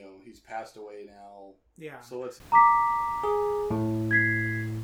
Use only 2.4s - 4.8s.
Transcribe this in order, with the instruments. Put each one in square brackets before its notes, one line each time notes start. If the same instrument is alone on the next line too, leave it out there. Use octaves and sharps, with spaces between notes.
[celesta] A#5 D6 B6
[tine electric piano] G#4
A2
[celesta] G#6 B6 C7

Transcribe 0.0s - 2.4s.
know, he's passed away now, yeah. so let's